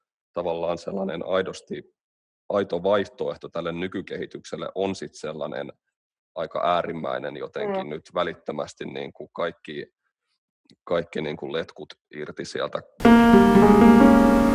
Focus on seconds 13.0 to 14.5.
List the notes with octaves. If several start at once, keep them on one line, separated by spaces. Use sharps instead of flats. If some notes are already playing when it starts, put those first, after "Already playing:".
A#3
G3
G3
G#3
A#3
C#4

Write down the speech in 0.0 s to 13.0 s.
tavallaan sellainen aidosti aito vaihtoehto tälle nykykehitykselle on sitten sellainen aika äärimmäinen jotenkin mm. nyt välittömästi niin kuin kaikki, kaikki niin kuin letkut irti sieltä